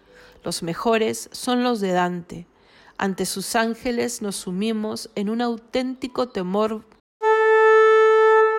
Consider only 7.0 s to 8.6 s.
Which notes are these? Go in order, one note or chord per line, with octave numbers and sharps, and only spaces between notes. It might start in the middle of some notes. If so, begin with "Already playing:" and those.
A4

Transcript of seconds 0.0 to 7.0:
Los mejores son los de Dante. Ante sus ángeles nos sumimos en un auténtico temor